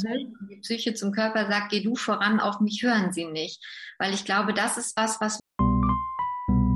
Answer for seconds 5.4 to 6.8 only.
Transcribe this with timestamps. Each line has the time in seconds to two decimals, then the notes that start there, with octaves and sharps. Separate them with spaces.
5.59 C2 B2 G3 B3 C6
5.83 D6
5.89 C6
6.19 B5
6.49 C2 B2 G3 B3